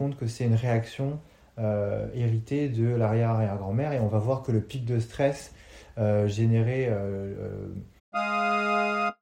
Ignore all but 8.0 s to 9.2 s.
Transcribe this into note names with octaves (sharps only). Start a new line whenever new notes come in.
G#3 F5 D#6